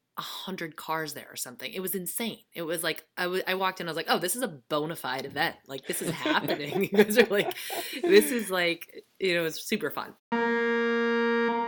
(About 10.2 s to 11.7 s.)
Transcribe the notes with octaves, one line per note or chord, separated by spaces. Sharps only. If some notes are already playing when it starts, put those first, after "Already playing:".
A#3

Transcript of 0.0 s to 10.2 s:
a hundred cars there or something. It was insane. It was like I, w- I walked in, I was like, oh, this is a bona fide event. Like this is happening. you guys are like, this is like, you know, it's super fun.